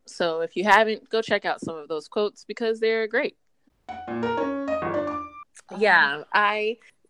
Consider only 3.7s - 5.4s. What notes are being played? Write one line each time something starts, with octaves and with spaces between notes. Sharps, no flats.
F#5
A#2
A#4
C#4
D#5
G1
D4
D6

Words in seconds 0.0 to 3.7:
So if you haven't, go check out some of those quotes because they're great.